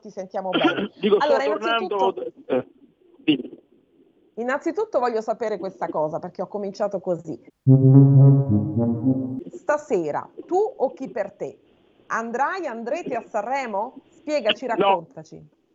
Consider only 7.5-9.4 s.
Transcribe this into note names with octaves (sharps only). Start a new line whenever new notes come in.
C3
C3
C#3
C3
C#3
G#2
A#2
C3